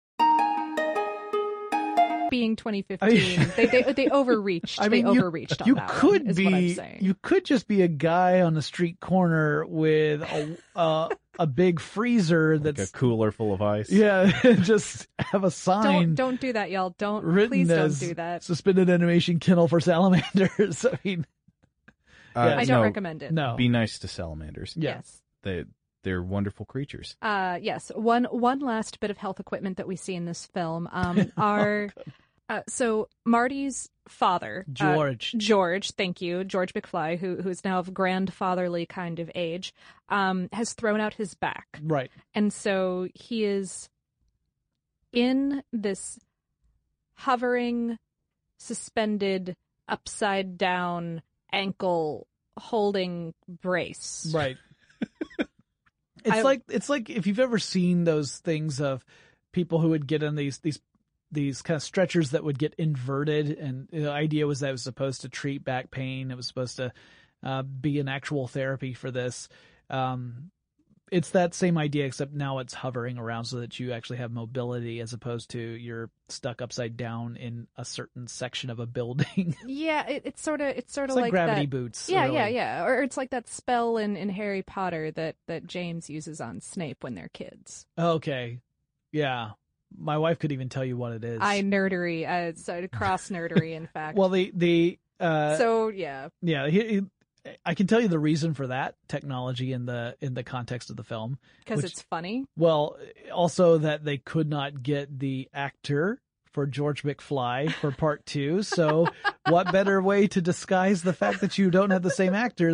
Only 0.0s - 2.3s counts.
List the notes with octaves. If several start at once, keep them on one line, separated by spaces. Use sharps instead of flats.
D#4 A#5
G#5
D#4
D#5
G#4 G#5
G#4
D#4 G#5
F5
D#4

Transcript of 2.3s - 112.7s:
being 2015. I mean- they, they they overreached. I mean, they you, overreached on you that could one, is be, what I'm saying. you could just be a guy on a street corner with a uh, a big freezer Like that's a cooler full of ice. yeah, just have a sign don't don't do that, y'all. Don't written please don't as do that. suspended animation kennel for salamanders. I mean, Uh, Yeah. I don't no, recommend it. no, Be nice to salamanders. yeah. Yes. They they're wonderful creatures. Uh, yes. One one last bit of health equipment that we see in this film. Um, are uh, so Marty's father, uh, George. George, thank you, George McFly, who who is now of grandfatherly kind of age, um, has thrown out his back, right. and so he is in this hovering, suspended, upside down ankle holding brace. Right. It's I- like it's like if you've ever seen those things of people who would get in these these these kind of stretchers that would get inverted, and the idea was that it was supposed to treat back pain. It was supposed to uh, be an actual therapy for this. Um, it's that same idea, except now it's hovering around so that you actually have mobility, as opposed to you're stuck upside down in a certain section of a building. Yeah, it, it's sort of it's sort of like, gravity that, boots. Yeah, really. yeah, yeah. Or it's like that spell in, in Harry Potter that, that James uses on Snape when they're kids. Okay. Yeah. My wife could even tell you what it is. I nerdery, uh, so cross nerdery, in fact. well, the the uh, so yeah, yeah, he- I can tell you the reason for that technology in the in the context of the film. because it's funny. Well, also that they could not get the actor for George McFly for part two. So, what better way to disguise the fact that you don't have the same actor